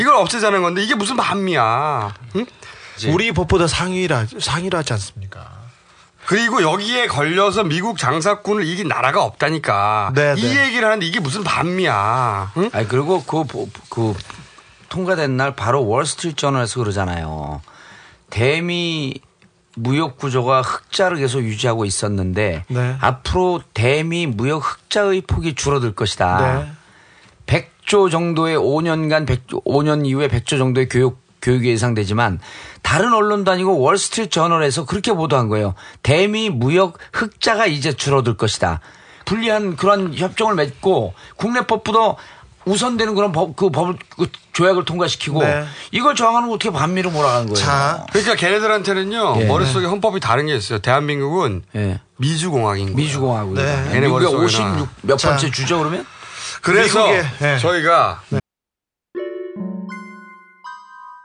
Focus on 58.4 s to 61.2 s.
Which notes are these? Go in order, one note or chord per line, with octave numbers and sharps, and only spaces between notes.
F4 F#4 A4 D5
F#3 G#3
C6 F#6 C7
B5 C6 D#6 G6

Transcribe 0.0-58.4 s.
이걸 없애자는 건데 이게 무슨 반미야. 응? 우리 법보다 상위라 상위라지 않습니까? 그리고 여기에 걸려서 미국 장사꾼을 이긴 나라가 없다니까. 네, 이 네. 얘기를 하는데 이게 무슨 반미야. 응? 아니 그리고 그, 보- 그 통과된 날 바로 월스트리트 저널에서 그러잖아요. 대미 무역 구조가 흑자를 계속 유지하고 있었는데 네. 앞으로 대미 무역 흑자의 폭이 줄어들 것이다. 네. 100조 정도의 5년간 100조, 5년 이후에 100조 정도의 교육 교육이 예상되지만 다른 언론도 아니고 월스트리트 저널에서 그렇게 보도한 거예요. 대미 무역 흑자가 이제 줄어들 것이다. 불리한 그런 협정을 맺고 국내법부도 우선되는 그런 법, 그 법을, 그 조약을 통과시키고 네. 이걸 저항하는 거 어떻게 반미로 몰아가는 거예요. 그러니까 걔네들한테는요 예. 머릿속에 헌법이 다른 게 있어요. 대한민국은 미주공화국인 거예요. 미주공화국이다. 네. 네. 걔네 미국의 머릿속에는. 56몇 번째 주죠, 그러면? 그래서 미국의, 네. 저희가